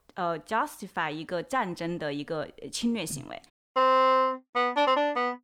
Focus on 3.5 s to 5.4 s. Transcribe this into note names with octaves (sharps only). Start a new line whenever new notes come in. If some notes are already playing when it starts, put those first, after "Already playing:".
C4
B3
D4
C4
D4
B3